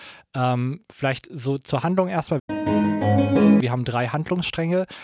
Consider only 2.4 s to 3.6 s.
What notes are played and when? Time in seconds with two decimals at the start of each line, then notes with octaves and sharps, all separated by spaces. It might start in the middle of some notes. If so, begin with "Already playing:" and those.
2.49 D#4
2.66 E3 G#3 D#4
2.84 D#4
3.01 G#2 C#4
3.18 C#4
3.35 E3 G#3 C#4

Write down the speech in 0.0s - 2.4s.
Ähm, vielleicht so zur Handlung erstmal.